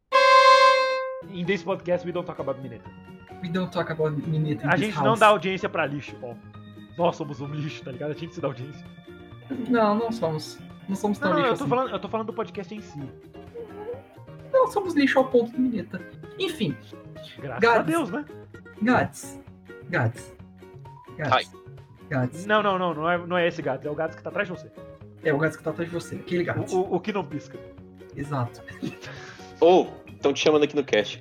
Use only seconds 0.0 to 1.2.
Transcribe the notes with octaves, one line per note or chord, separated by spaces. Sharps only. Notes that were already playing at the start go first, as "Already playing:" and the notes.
C5 C#5 C6